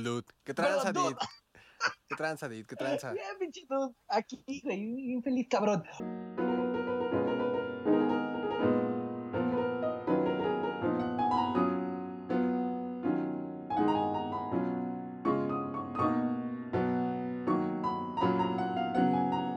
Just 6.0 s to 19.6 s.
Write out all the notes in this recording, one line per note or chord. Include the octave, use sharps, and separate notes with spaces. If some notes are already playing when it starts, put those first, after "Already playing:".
Already playing: F#3 A#3 D#4
F#3 B3 F4 B4
A#4
B4
A#4
B4
A#4
B2 G#3 C#4 F4 B4
A#4
B4
A#4
D#3 G#3 B3 D#4 G#4
A#4
G#4
A#4
A#4
G#4
A#4
A#2 G#3 B3 D#4 B4
A#2 F3 B3 F4 A#4
B4
A#4
D#5
D#3 F#3 C#4 F4 B4
A#4
A#4
G#4
A#4
A#2 F3 B3 D#4
F#5
G#5
B5
A#5
F#3 C#4 F4 D#6
F#3 B3 F4
D#3 F#3 C#4 F4
G#5
D#3 G#3 D#4 F#5
A#5
G#5
A#5
B5
B2 F#3 C#4 F4
C#3 G#3 C#4 F4 C#6
D#6
C#6
D#6
B2 A#3 D#4 C#6
B2 F#3 B3
D#3 F#3 A#3 C#6
B5
A#5
A#2 F#3 C#4 F4 B5
A#5
F#5
F5
C#3 F#3 B3 F#5
G#5
A#5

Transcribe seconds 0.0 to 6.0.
dude. ¿Qué tranza, Dude. Did? ¿Qué tranza, Did? ¿Qué tranza? Bien, pinche dude. Aquí, güey, un feliz cabrón.